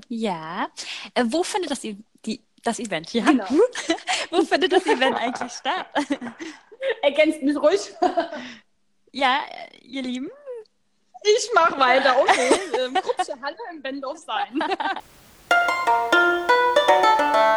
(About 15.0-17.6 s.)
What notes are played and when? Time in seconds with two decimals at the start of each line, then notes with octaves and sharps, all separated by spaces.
15.51 F5
15.68 C6
15.87 A#3
16.12 F4
16.49 B4
16.76 D5
16.88 F#3
17.03 A4
17.19 D4
17.34 A3